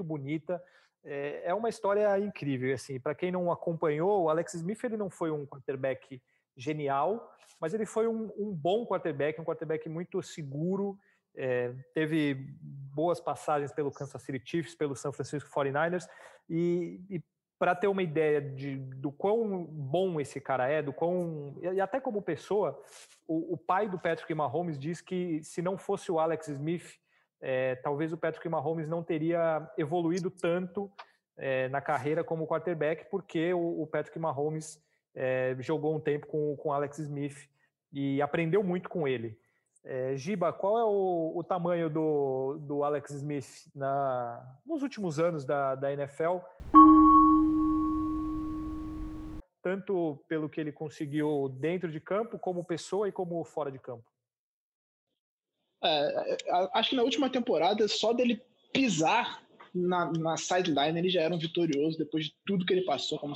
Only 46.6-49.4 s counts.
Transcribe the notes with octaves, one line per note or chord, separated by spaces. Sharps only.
D#4 C#6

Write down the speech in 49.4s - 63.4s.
tanto pelo que ele conseguiu dentro de campo, como pessoa e como fora de campo? É, acho que na última temporada, só dele pisar na, na sideline, ele já era um vitorioso depois de tudo que ele passou, como